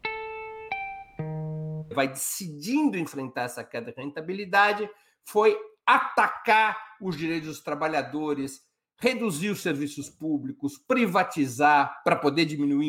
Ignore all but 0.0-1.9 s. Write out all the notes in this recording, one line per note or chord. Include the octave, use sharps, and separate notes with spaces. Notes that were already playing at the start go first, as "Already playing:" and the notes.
A4
G5
D#3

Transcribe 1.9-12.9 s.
vai decidindo enfrentar essa queda de rentabilidade foi atacar os direitos dos trabalhadores, reduzir os serviços públicos, privatizar para poder diminuir